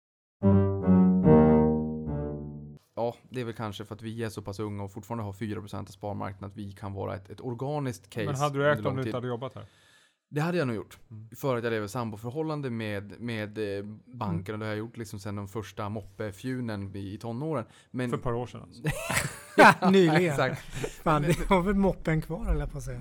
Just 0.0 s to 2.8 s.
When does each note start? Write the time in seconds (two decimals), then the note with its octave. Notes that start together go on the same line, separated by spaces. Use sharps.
0.42 G2 G3
0.84 F#2 F#3
1.25 D#2 D#3
2.07 D2 D3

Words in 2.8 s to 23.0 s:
Ja, det är väl kanske för att vi är så pass unga och fortfarande har 4% av sparmarknaden att vi kan vara ett, ett organiskt case Men hade du ägt om lång du inte hade jobbat här? Det hade jag nog gjort. För att jag lever samboförhållande med, med eh, banken och det har jag gjort liksom sen de första moppefjunen i, i tonåren. Men, För ett par år sedan alltså. Ja, nyligen. Exakt. Fan, det har väl moppen kvar eller på säga.